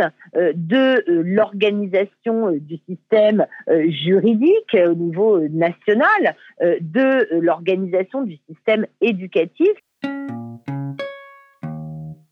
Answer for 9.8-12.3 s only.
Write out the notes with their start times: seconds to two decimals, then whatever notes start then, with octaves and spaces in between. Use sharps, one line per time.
10.04 C#4
10.29 A#2
10.68 C#3
10.99 C#5
11.63 D#2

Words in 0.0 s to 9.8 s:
de l'organisation du système juridique au niveau national, de l'organisation du système éducatif